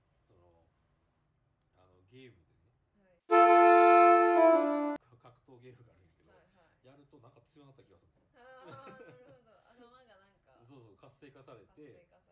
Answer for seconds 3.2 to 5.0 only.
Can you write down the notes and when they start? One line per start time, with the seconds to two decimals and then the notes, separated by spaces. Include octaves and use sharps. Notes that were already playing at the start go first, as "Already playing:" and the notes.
3.31 F4 A4
3.48 F4 A4
4.19 F4
4.36 E4
4.53 D4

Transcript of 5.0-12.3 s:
か格闘ゲームがあるんやけど、はいはい。やるとなんか強くなった気がするああなるほど。頭がなんか。そうそう活性化されて